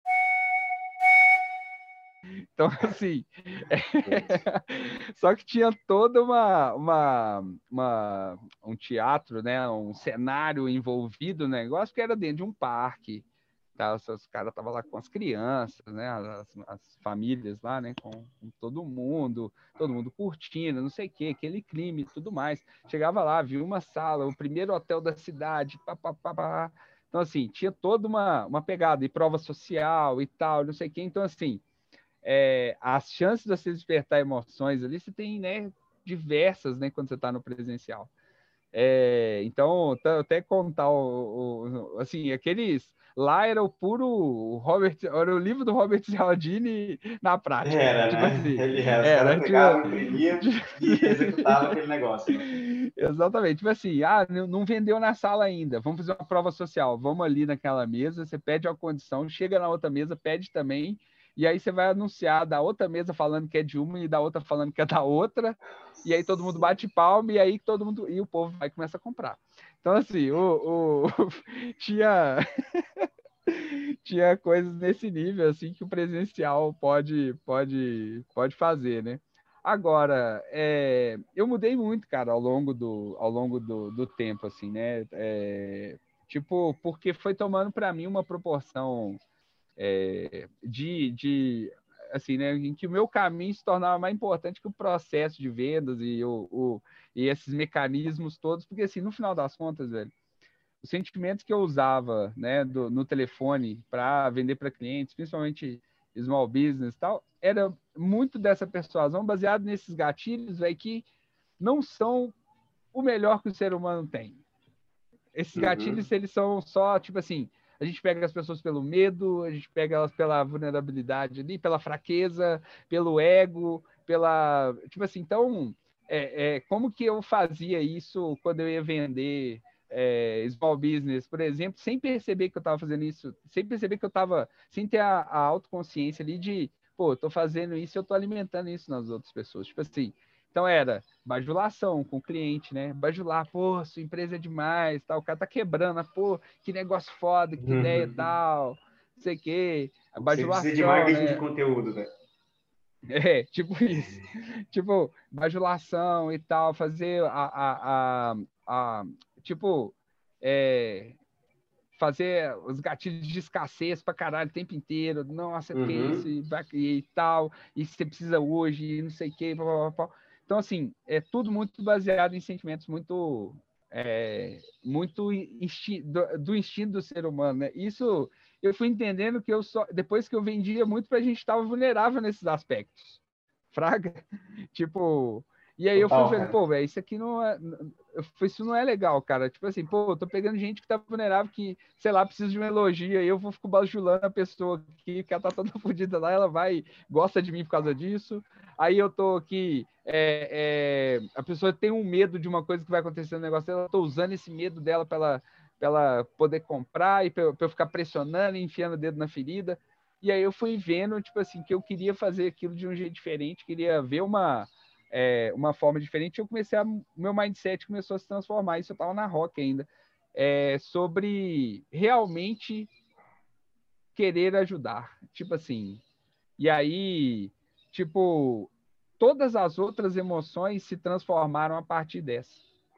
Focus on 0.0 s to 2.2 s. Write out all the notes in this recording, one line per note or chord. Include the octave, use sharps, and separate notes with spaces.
F#5
F#5